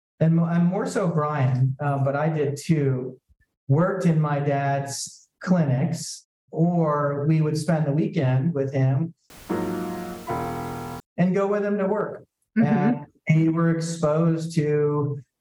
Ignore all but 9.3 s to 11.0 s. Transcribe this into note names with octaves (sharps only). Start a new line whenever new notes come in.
G#2 F3 F#3 A#3
E1 F4 B5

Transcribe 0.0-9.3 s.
and, and more so Brian, uh, but I did too, worked in my dad's clinics, or we would spend the weekend with him